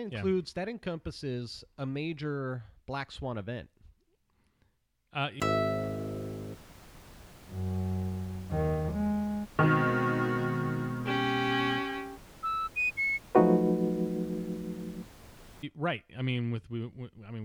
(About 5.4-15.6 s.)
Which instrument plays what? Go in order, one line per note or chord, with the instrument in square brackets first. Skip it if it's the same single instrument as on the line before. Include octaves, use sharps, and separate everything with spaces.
[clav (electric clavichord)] G#1 [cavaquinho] E5
[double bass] F#2
D#2 D#3
G#3
[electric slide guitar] B2 G#3 C4 [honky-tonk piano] D#3 [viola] F#4
[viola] C#4 G4
[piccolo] E6
D#7
C#7
[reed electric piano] F3 F#3 A3 D#4 F#4 B4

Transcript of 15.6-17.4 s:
right. I mean, with we, we. I mean,